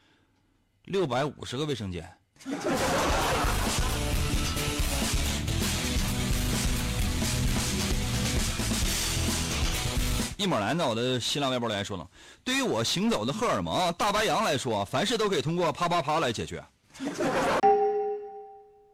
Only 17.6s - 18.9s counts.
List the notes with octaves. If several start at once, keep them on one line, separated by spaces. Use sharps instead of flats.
G#4 G5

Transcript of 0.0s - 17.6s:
六百五十个卫生间。一抹蓝在我的新浪微博来说呢，对于我行走的荷尔蒙大白羊来说，凡事都可以通过啪啪啪来解决。